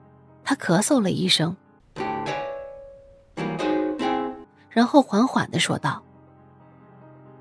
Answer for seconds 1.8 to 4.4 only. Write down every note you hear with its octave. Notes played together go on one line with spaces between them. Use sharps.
D2 A2 G4
B4 C#5 D5 E5 G#5
E3 F#3 G3 A#3
D#4 F#4 G#4 C5 C#5 D#5
C4 E4 G#4 G5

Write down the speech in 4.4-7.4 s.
然后缓缓的说道